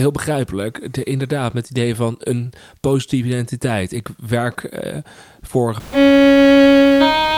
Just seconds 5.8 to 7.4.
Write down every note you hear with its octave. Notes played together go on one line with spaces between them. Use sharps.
C#4
D#4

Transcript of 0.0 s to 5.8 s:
heel begrijpelijk. De, inderdaad, met het idee van een positieve identiteit. Ik werk eh, voor,